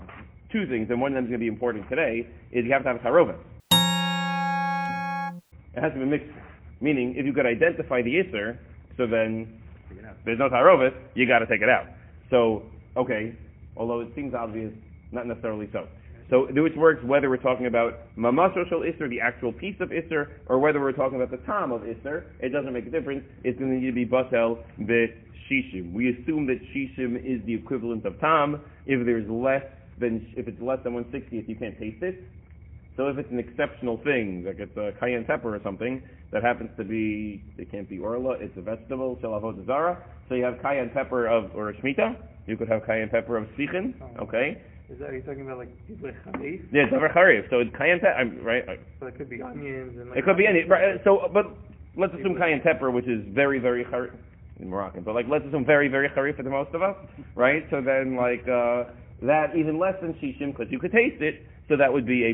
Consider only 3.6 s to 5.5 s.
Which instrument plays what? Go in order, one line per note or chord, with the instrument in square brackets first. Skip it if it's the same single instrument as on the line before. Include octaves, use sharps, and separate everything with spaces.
[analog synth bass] F3 [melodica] C#4 G#5 C#6 [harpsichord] A#5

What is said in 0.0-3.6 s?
two things, and one of them is going to be important today, is you have to have a tarovet.